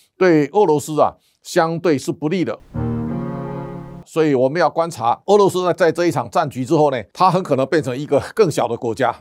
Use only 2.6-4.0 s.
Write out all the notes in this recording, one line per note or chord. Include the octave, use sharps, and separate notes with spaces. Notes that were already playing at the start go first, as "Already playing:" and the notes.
D#2 A#2
C#3 F3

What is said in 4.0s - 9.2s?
所以我们要观察俄罗斯呢，在这一场战局之后呢，它很可能变成一个更小的国家。